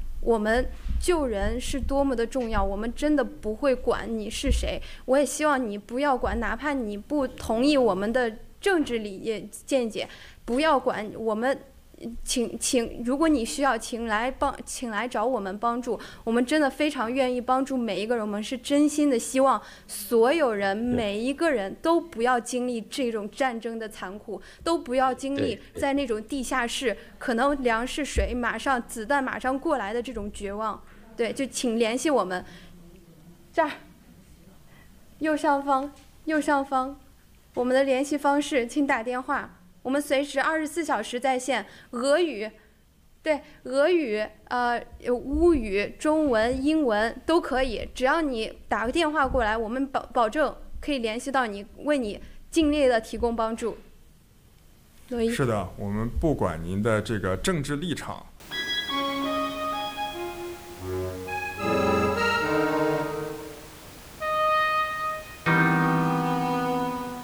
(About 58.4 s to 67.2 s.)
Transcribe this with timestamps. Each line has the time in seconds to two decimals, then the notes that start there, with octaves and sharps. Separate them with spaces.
58.52 G#6 B6
58.90 C#4 C#6
59.25 D#5
59.73 G#5
60.14 F4
60.76 F#2
61.27 G#5
61.59 F2 A2 G3 G#4 E6
62.16 A#4 A#5 E6 F6
62.41 D3 D#3 D#4
64.22 D#5
65.46 D#3 E3 G3 B3 C4 D#4